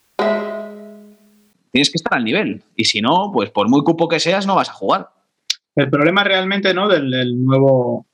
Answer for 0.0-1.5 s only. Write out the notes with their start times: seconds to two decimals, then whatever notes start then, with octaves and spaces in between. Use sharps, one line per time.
0.19 G#3 E5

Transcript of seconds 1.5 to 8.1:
tienes que estar al nivel. Y si no, pues por muy cupo que seas, no vas a jugar. El problema realmente, ¿no? Del, nuevo.